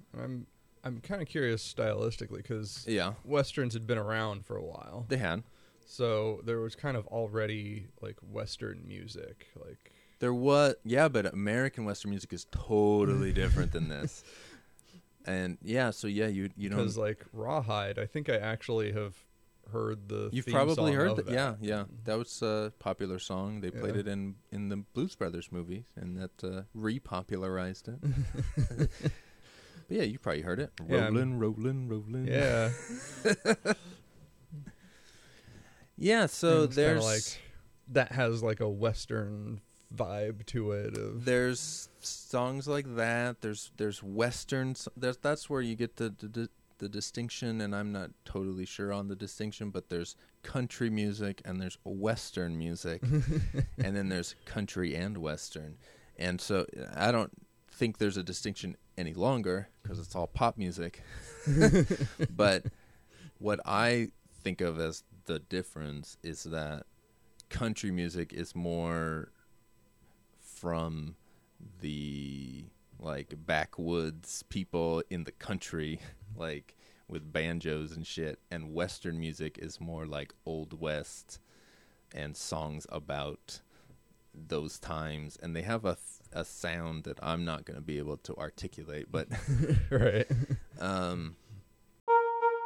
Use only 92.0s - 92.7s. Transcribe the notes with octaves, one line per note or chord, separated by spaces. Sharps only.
A#4
A#4